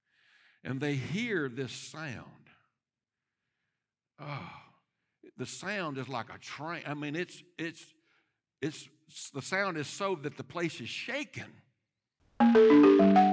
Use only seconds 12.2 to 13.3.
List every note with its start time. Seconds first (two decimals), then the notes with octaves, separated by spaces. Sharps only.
12.40 A#3
12.55 A4
12.70 D4
12.83 G4
12.99 G3
13.16 F#5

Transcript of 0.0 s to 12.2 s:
And they hear this sound. Oh, the sound is like a train. I mean, it's it's it's the sound is so that the place is shaken.